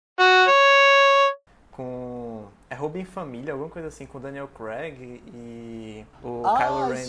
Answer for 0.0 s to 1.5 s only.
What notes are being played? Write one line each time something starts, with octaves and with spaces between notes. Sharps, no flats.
F#4
C#5